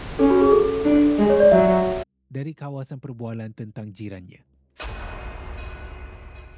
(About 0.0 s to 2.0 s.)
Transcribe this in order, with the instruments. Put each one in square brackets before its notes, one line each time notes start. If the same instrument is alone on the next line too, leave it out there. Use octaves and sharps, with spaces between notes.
[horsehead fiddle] C#4 [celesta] A4
[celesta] F#4
G#4
A4
[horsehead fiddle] D4
G#3
[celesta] C#5
D5
[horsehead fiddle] F#3 [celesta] E5